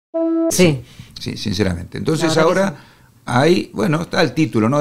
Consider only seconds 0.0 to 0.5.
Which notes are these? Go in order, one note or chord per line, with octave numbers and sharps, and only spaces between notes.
E4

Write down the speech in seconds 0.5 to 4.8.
Sí. Sí, sinceramente. Entonces ahora hay, bueno, está el título, ¿no?